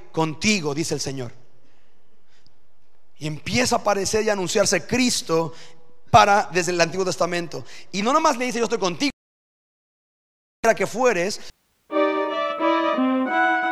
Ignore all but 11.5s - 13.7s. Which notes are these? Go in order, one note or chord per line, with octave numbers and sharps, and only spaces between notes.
D#4 G4 D5
D5 E5
E4 D5 D#5
C4
E4 F#5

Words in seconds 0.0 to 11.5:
contigo, dice el Señor. Y empieza a aparecer y a anunciarse Cristo para desde el Antiguo Testamento. Y no nomás le dice yo estoy contigo que fueres